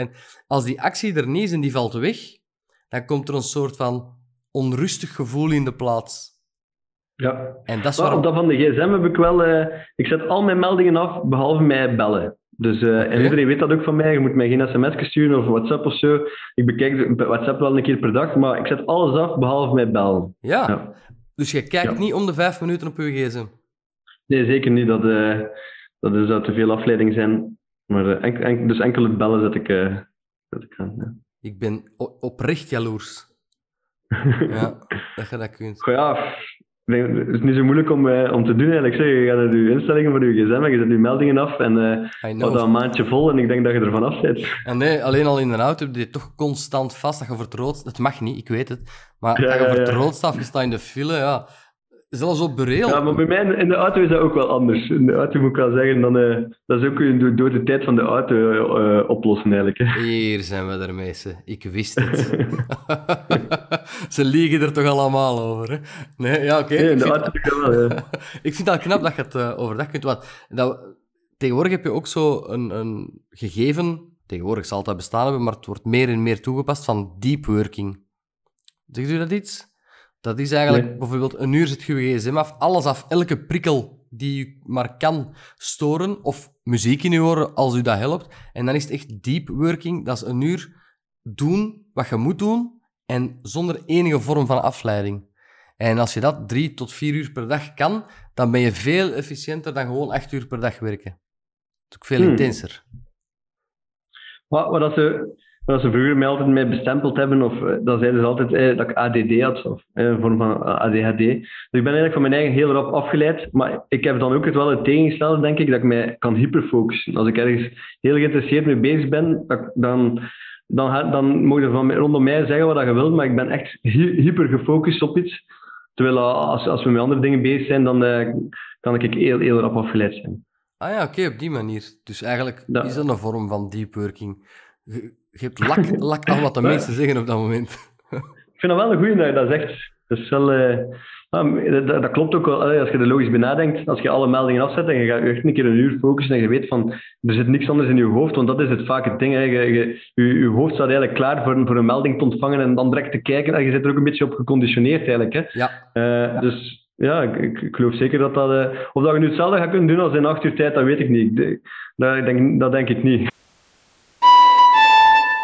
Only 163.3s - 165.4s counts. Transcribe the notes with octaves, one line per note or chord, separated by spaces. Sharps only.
B5
A5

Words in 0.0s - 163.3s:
En als die actie er niet is en die valt weg, dan komt er een soort van onrustig gevoel in de plaats. ja. En dat is waarom... op dat van de gsm heb ik wel... eh, ik zet al mijn meldingen af, behalve mij bellen. Dus, eh, En iedereen weet dat ook van mij. Je moet mij geen sms sturen of WhatsApp of zo. Ik bekijk WhatsApp wel een keer per dag, maar ik zet alles af, behalve mij bellen. Ja, Ja. dus je kijkt Ja. niet om de vijf minuten op je gsm. Nee, zeker niet. Dat, eh, dat is, zou te veel afleiding zijn. Maar, eh, enk- enk- dus enkel het bellen zet ik, eh, zet ik aan. Ja. Ik ben oprecht jaloers. Ja, dat je dat kunt. Goh, ja, het is niet zo moeilijk om, eh, om te doen eigenlijk. Zeg. Je gaat naar je instellingen van je gsm en je zet je meldingen af en eh I houdt know. dat een maandje vol en ik denk dat je ervan af bent. En nee, alleen al in de auto heb je toch constant vast. Dat je vertroot... Het mag niet, ik weet het. Maar Ja, dat je ja, ja. vertroot staat, je staat in de file, ja. Zelfs op bureel. Ja, maar bij mij in- de auto is dat ook wel anders. In de auto moet ik wel zeggen, dan, eh, dat is ook een door, door de tijd van de auto eh, oplossen eigenlijk. Hè. Hier zijn we er, mensen. Ik wist het. Ze liegen er toch allemaal over, hè? Nee, ja, oké. Nee, in Ik de vind- auto ik dat wel. ja. ik vind het al knap dat je het eh, overdag kunt. Want dat, tegenwoordig heb je ook zo een, een gegeven, tegenwoordig zal het dat bestaan hebben, maar het wordt meer en meer toegepast van deep working. Zegt u dat iets? Dat is eigenlijk Nee. bijvoorbeeld een uur zet je je gsm af, alles af, elke prikkel die je maar kan storen, of muziek in je oren als u dat helpt. En dan is het echt deep working, dat is een uur doen wat je moet doen en zonder enige vorm van afleiding. En als je dat drie tot vier uur per dag kan, dan ben je veel efficiënter dan gewoon acht uur per dag werken. Dat is ook veel Hmm. intenser. Wat, wat, ze, dat ze vroeger mij altijd mee bestempeld hebben, of eh, dan zeiden ze altijd eh, dat ik ADD had, of eh, een vorm van ADHD. Dus ik ben eigenlijk van mijn eigen heel rap afgeleid, maar ik heb dan ook het wel het tegengestelde, denk ik, dat ik mij kan hyperfocussen. Als ik ergens heel geïnteresseerd mee bezig ben, dat- dan, dan, dan mogen van rondom mij zeggen wat je wilt, maar ik ben echt hy- hyper gefocust op iets. Terwijl eh, als, als we met andere dingen bezig zijn, dan eh, kan ik heel, heel rap afgeleid zijn. Ah ja, oké, op die manier. Dus eigenlijk Ja. is dat een vorm van deep working. Je, hebt lak, lak aan wat de mensen zeggen op dat moment. Ik vind dat wel een goeie dat je dat zegt. Dat, is wel, eh, ah, dat, dat klopt ook wel. Als je er logisch bij nadenkt, als je alle meldingen afzet en je gaat echt een keer een uur focussen en je weet van er zit niks anders in je hoofd, want dat is het vaak het ding. Hè. Je, je, je, je hoofd staat eigenlijk klaar voor, een- voor een melding te ontvangen en dan direct te kijken en je zit er ook een beetje op geconditioneerd eigenlijk. Hè. Ja, Eh, Dus ja, ik, ik, ik geloof zeker dat dat... eh, of dat je nu hetzelfde gaat kunnen doen als in acht uur tijd, dat weet ik niet. Ik dat, denk, dat denk ik niet.